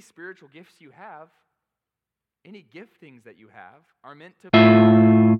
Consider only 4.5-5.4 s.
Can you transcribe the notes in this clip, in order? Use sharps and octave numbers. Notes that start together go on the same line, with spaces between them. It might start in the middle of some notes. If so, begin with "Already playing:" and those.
A2 F4 E5